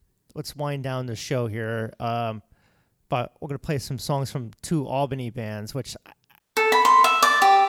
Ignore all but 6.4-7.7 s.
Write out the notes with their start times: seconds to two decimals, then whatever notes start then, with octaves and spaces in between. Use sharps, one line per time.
6.57 A4
6.72 B5
6.85 C6
7.04 E5
7.22 D5
7.42 G4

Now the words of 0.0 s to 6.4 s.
let's wind down the show here. Um, but we're gonna play some songs from two Albany bands, which I-